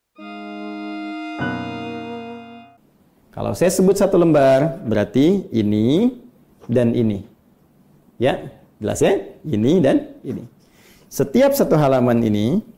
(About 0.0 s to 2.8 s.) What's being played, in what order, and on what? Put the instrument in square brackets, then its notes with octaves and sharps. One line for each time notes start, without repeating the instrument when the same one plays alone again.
[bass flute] G#3 [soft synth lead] D#4 [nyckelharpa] F5 D#6
[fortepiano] F#2 B2 F#6 [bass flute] A#3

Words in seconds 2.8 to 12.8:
Kalau saya sebut satu lembar, berarti ini dan ini. Ya, jelas ya? Ini dan ini. Setiap satu halaman ini